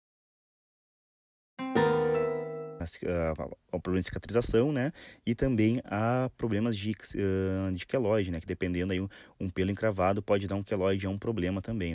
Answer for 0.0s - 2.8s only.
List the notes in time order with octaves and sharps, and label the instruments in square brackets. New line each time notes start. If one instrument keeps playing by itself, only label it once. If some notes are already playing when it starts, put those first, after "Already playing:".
[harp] C4
[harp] D#2 A6 [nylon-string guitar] B3 A#4
[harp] E5 E6